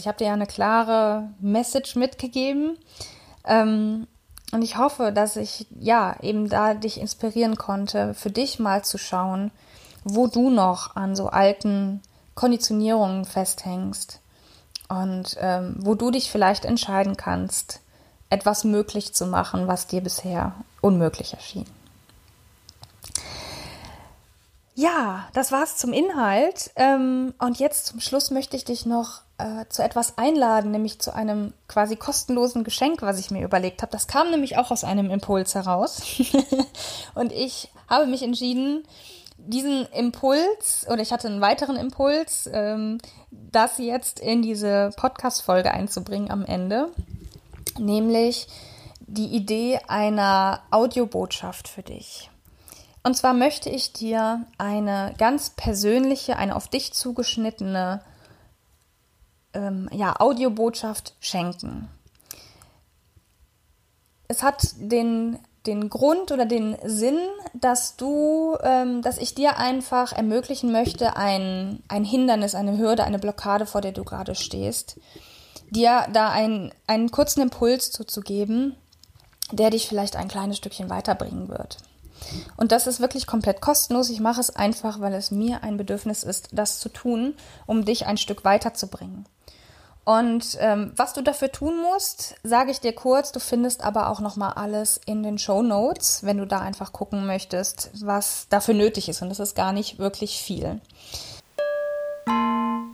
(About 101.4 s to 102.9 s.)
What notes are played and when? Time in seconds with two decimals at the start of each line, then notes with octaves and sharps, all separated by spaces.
101.59 D5
102.27 A#3 A5 C6